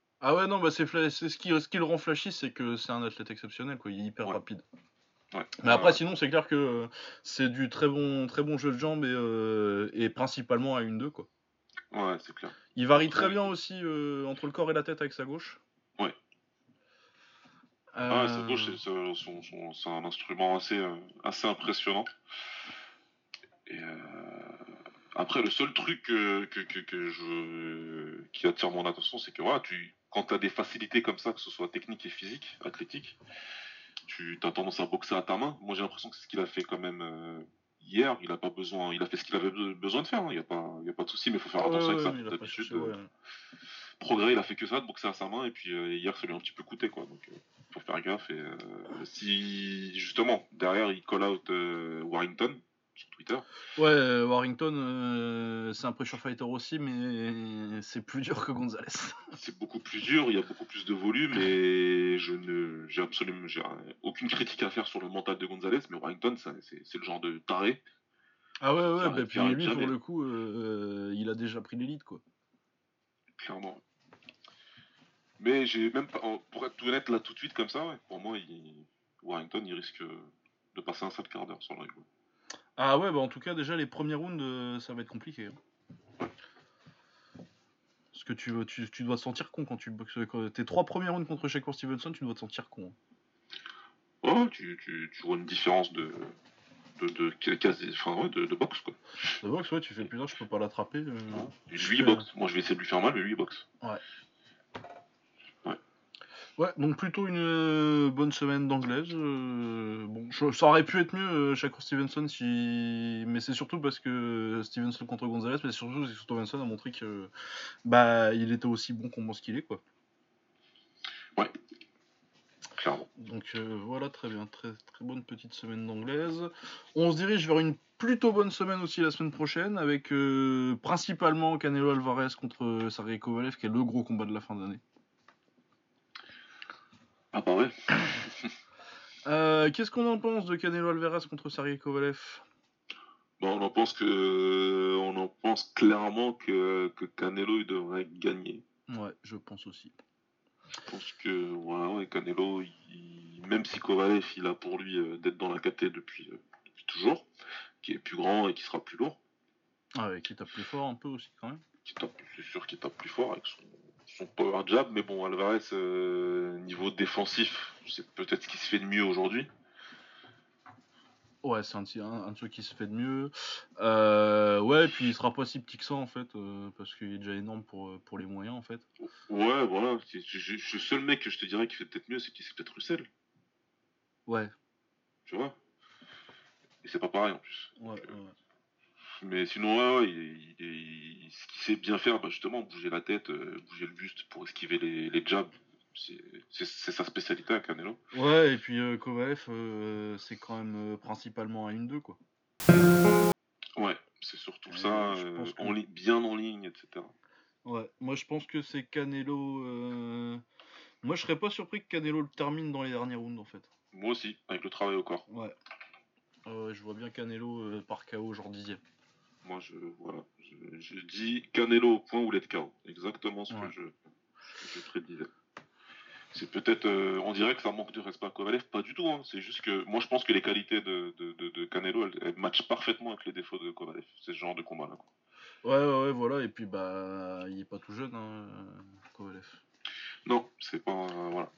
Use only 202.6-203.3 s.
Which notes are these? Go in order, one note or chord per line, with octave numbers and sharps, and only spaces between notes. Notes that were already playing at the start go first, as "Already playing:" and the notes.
F3
G#3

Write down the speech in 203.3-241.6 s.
Ouais, c'est surtout Ouais, ça, que- en bien en ligne, etc. Ouais, moi je pense que c'est Canelo. Moi je serais pas surpris que Canelo le termine dans les derniers rounds en fait. Moi aussi, avec le travail au corps. Ouais. Je vois bien Canelo par KO genre dixième. Moi, je, voilà, je, je dis Canelo au point où l'être KO. Exactement ce Ouais. que je, je prédisais. C'est peut-être, euh, on dirait que ça manque de respect à Kovalev, pas du tout. Hein. C'est juste que moi, je pense que les qualités de, de, de, de Canelo, elles, elles matchent parfaitement avec les défauts de Kovalev. C'est ce genre de combat-là. quoi. Ouais, ouais, ouais, voilà, et puis bah, il est pas tout jeune, hein, Kovalev. Non, c'est pas, euh, voilà.